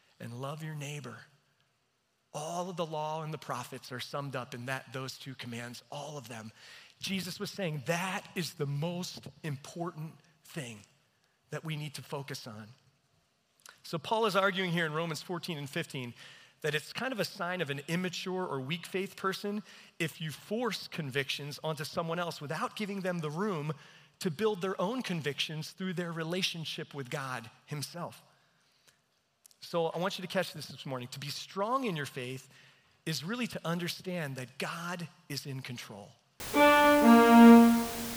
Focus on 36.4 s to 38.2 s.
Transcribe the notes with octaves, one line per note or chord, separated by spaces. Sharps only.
D4
A#3